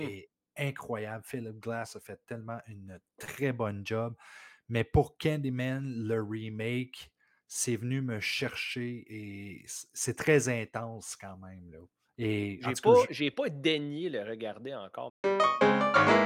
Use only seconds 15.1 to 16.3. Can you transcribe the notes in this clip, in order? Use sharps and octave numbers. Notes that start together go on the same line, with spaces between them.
G3
D#5 C#6
C#3 G#3 C4
D5
G#1 C#5 D6 F6
G#3 A#3 E4 B4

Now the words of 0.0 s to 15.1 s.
est incroyable. Philip Glass a fait tellement une très bonne job. Mais pour Candyman, le remake, c'est venu me chercher et c'est très intense quand même. Là. Et J'ai pas, j'ai pas daigné le regarder encore,